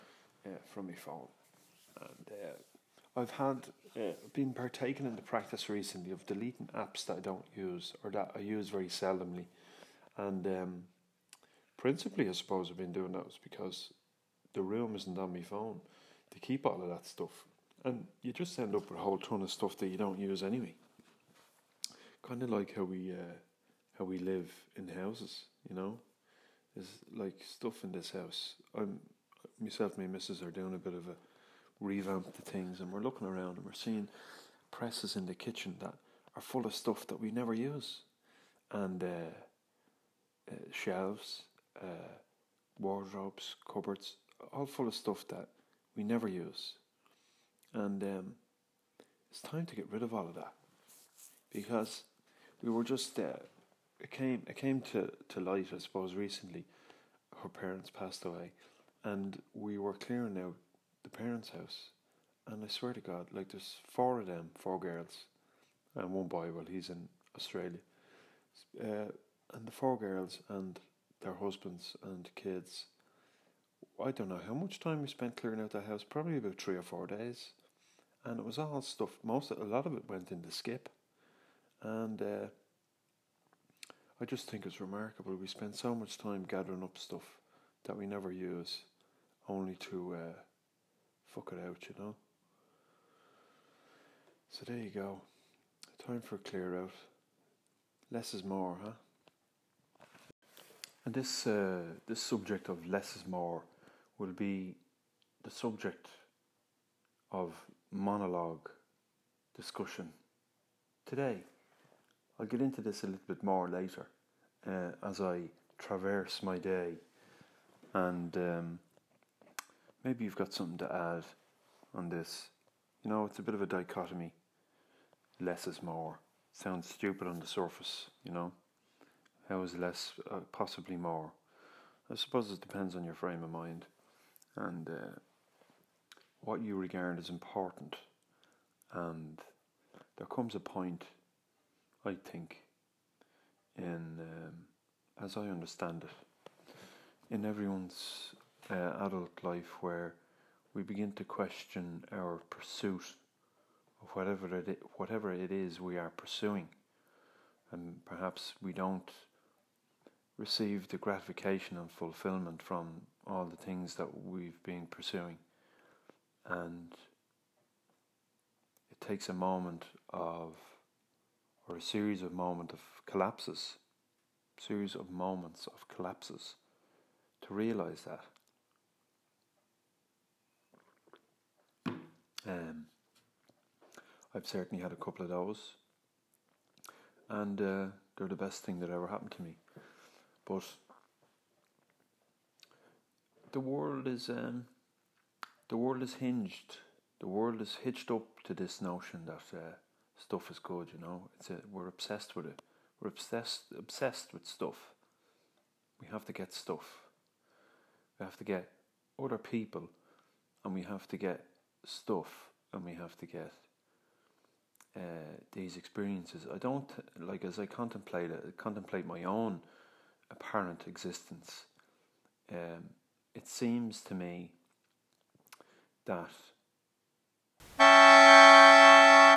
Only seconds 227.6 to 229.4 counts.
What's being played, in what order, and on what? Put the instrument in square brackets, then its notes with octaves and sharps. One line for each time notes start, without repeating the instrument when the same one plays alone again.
[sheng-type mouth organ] C#4 E5 G5 A5 C#6 G6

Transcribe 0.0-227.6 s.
uh, from my phone. And uh, I've had uh, been partaking in the practice recently of deleting apps that I don't use or that I use very seldomly, and um, principally, I suppose I've been doing that was because the room isn't on my phone to keep all of that stuff, and you just end up with a whole ton of stuff that you don't use anyway. Kind of like how we uh, how we live in houses, you know. There's like stuff in this house. I'm myself, and my missus are doing a bit of a revamp the things, and we're looking around and we're seeing presses in the kitchen that are full of stuff that we never use, and uh, uh, shelves, uh, wardrobes, cupboards, all full of stuff that we never use, and um, it's time to get rid of all of that. Because we were just uh, it came it came to, to light I suppose recently. Her parents passed away, and we were clearing out the parents' house, and I swear to God, like there's four of them, four girls, and one boy. Well, he's in Australia, uh, and the four girls and their husbands and kids. I don't know how much time we spent clearing out the house. Probably about three or four days, and it was all stuff. Most, a lot of it went in the skip, and. Uh, I just think it's remarkable. We spend so much time gathering up stuff that we never use, only to uh, fuck it out, you know. So there you go. Time for a clear out. Less is more, huh? And this uh, this subject of less is more will be the subject of monologue discussion today. I'll get into this a little bit more later uh, as I traverse my day, and um, maybe you've got something to add on this. You know, it's a bit of a dichotomy. Less is more. Sounds stupid on the surface, you know. How is less uh, possibly more? I suppose it depends on your frame of mind and uh, what you regard as important. And there comes a point, I think, in um, as I understand it, in everyone's uh, adult life where we begin to question our pursuit of whatever it whatever it is we are pursuing, and perhaps we don't receive the gratification and fulfillment from all the things that we've been pursuing, and it takes a moment of or a series of moments of collapses, series of moments of collapses to realize that. Um, I've certainly had a couple of those, and uh, they're the best thing that ever happened to me. But the world is um, the world is hinged. The world is hitched up to this notion that uh, stuff is good. You know, it's a, we're obsessed with it. We're obsessed obsessed with stuff. We have to get stuff. We have to get other people, and we have to get stuff, and we have to get uh, these experiences. I don't like as I contemplate it, contemplate my own apparent existence. Um, it seems to me that